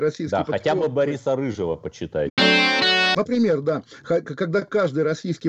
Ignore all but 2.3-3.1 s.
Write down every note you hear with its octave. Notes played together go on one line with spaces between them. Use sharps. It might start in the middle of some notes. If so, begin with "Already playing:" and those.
F#3 A3 C4 D4
F#4